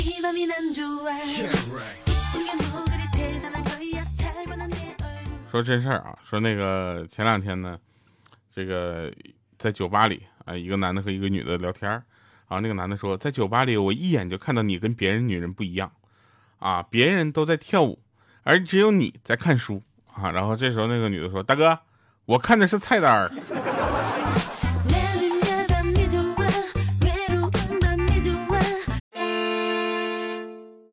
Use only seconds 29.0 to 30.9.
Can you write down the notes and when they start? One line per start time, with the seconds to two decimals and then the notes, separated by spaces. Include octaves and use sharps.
29.15 A3 F4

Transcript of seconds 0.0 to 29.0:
说真事儿啊，说那个前两天呢，这个在酒吧里啊，一个男的和一个女的聊天啊，那个男的说，在酒吧里我一眼就看到你跟别人女人不一样啊，别人都在跳舞，而只有你在看书。啊，然后这时候那个女的说：“大哥，我看的是菜单儿。”